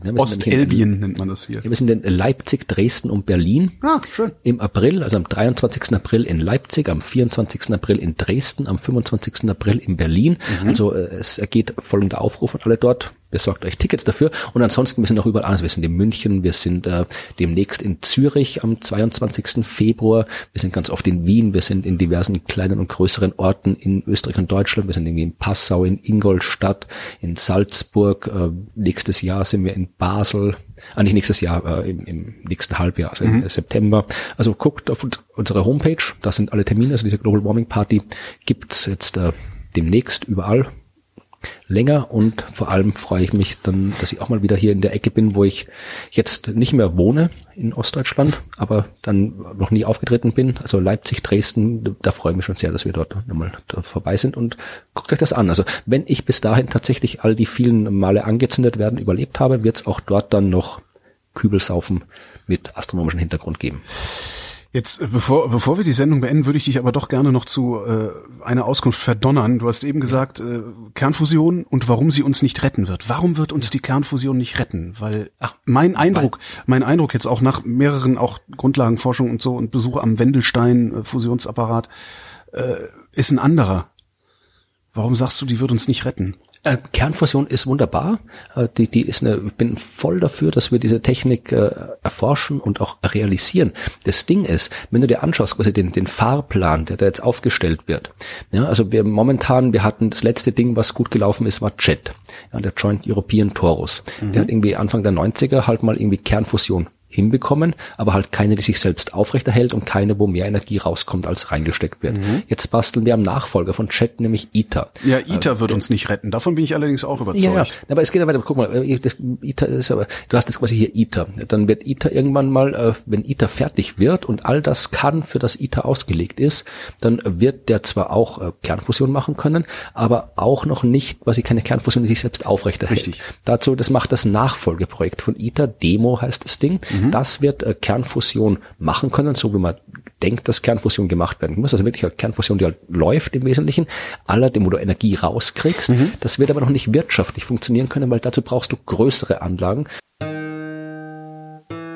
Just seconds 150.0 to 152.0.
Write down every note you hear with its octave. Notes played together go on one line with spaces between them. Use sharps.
D#3
E3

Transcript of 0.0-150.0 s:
Ne? Ostelbien nennt man das hier. Wir sind in Leipzig, Dresden und Berlin. Ah, schön. Im April, also am 23. April in Leipzig, am 24. April in Dresden, am 25. April in Berlin. Mhm. Also äh, es geht folgender Aufruf an alle dort besorgt euch Tickets dafür. Und ansonsten, wir sind noch überall anders. Wir sind in München, wir sind äh, demnächst in Zürich am 22. Februar, wir sind ganz oft in Wien, wir sind in diversen kleinen und größeren Orten in Österreich und Deutschland, wir sind irgendwie in Passau, in Ingolstadt, in Salzburg, äh, nächstes Jahr sind wir in Basel, ah nicht nächstes Jahr, äh, im, im nächsten Halbjahr, also mhm. im September. Also guckt auf unsere Homepage, da sind alle Termine, also diese Global Warming Party gibt's jetzt äh, demnächst überall länger und vor allem freue ich mich dann, dass ich auch mal wieder hier in der Ecke bin, wo ich jetzt nicht mehr wohne in Ostdeutschland, aber dann noch nie aufgetreten bin. Also Leipzig, Dresden, da freue ich mich schon sehr, dass wir dort nochmal vorbei sind und guckt euch das an. Also wenn ich bis dahin tatsächlich all die vielen Male angezündet werden überlebt habe, wird es auch dort dann noch Kübelsaufen mit astronomischem Hintergrund geben. Jetzt, äh, bevor, bevor wir die Sendung beenden, würde ich dich aber doch gerne noch zu äh, einer Auskunft verdonnern. Du hast eben gesagt, äh, Kernfusion und warum sie uns nicht retten wird. Warum wird uns die Kernfusion nicht retten? Weil Ach, mein Eindruck, mein Eindruck jetzt auch nach mehreren auch Grundlagenforschung und so und Besuch am Wendelstein Fusionsapparat äh, ist ein anderer. Warum sagst du, die wird uns nicht retten? Äh, Kernfusion ist wunderbar. Äh, die, die ist eine, ich bin voll dafür, dass wir diese Technik äh, erforschen und auch realisieren. Das Ding ist, wenn du dir anschaust, quasi den, den Fahrplan, der da jetzt aufgestellt wird. Ja, also wir momentan, wir hatten das letzte Ding, was gut gelaufen ist, war JET, ja, der Joint European Torus. Mhm. Der hat irgendwie Anfang der 90er halt mal irgendwie Kernfusion hinbekommen, aber halt keine, die sich selbst aufrechterhält und keine, wo mehr Energie rauskommt, als reingesteckt wird. Mhm. Jetzt basteln wir am Nachfolger von Chat, nämlich ITER. Ja, ITER äh, wird uns nicht retten. Davon bin ich allerdings auch überzeugt. Ja, ja. aber es geht ja weiter. Guck mal, äh, ITER ist aber, du hast jetzt quasi hier ITER. Dann wird ITER irgendwann mal, äh, wenn ITER fertig wird und all das kann, für das ITER ausgelegt ist, dann wird der zwar auch Kernfusion machen können, aber auch noch nicht, quasi keine Kernfusion, die sich selbst aufrechterhält. Richtig. Dazu, das macht das Nachfolgeprojekt von ITER, Demo heißt das Ding. Mhm. Mhm. Das wird äh, Kernfusion machen können, so wie man denkt, dass Kernfusion gemacht werden muss. Also wirklich eine Kernfusion, die halt läuft im Wesentlichen, allerdings, wo du Energie rauskriegst. Mhm. Das wird aber noch nicht wirtschaftlich funktionieren können, weil dazu brauchst du größere Anlagen.